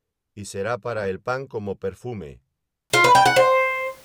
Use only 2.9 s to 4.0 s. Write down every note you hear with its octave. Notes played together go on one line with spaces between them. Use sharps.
F4
B4
G5
F#5
C5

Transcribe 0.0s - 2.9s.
y será para el pan como perfume,